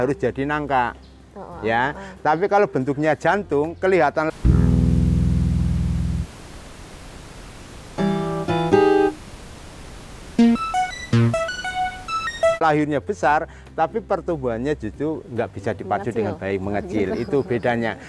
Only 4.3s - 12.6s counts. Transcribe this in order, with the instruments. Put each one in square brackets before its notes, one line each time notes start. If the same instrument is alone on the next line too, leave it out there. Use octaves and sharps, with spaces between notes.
[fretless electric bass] B1 E2
[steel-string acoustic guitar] E3 G3 D5
E3 F4
D#4 G4 G#4
[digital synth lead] A#3
E6
F#5
B6
A#2
E5
F#6
F#5
E6
A#6
E5